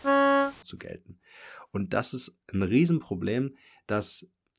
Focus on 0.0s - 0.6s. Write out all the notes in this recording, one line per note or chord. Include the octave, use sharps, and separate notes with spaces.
C#4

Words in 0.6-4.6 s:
zu gelten. Und das ist ein Riesenproblem, dass